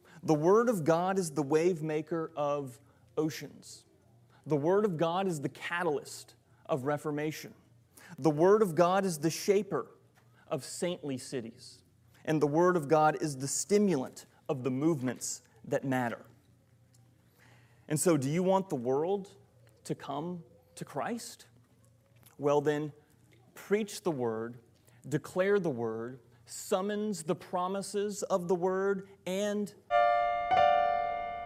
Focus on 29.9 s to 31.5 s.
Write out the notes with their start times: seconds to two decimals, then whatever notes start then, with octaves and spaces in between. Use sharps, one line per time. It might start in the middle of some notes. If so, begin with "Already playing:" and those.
Already playing: D5 F5
30.51 F#5
30.57 D5 F5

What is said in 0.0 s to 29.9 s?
The Word of God is the wave maker of oceans. The Word of God is the catalyst of reformation. The Word of God is the shaper of saintly cities. And the Word of God is the stimulant of the movements that matter. And so, do you want the world to come to Christ? Well, then, preach the Word, declare the Word, summons the promises of the Word, and